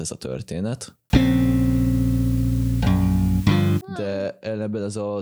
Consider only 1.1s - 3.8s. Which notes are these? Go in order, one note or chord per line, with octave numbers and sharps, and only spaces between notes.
A#1 C#3 C4
A#1 F#2
G2 D3 F3